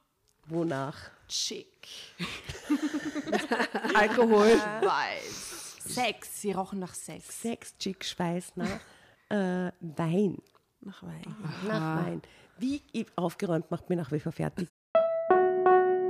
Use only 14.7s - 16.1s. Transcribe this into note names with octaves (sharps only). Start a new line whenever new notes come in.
E5
F#4
F#4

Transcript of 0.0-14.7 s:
Wonach? Chick. Alkohol. Weiß. Sex. Sie rochen nach Sex. Sex, Chick, Schweiß nach äh, Wein. Nach Wein. Nach Wein. Wie aufgeräumt macht mir nach wie vor fertig.